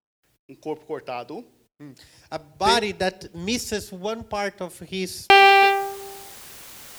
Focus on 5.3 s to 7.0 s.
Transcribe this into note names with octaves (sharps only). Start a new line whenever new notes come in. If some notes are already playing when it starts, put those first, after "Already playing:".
Already playing: G4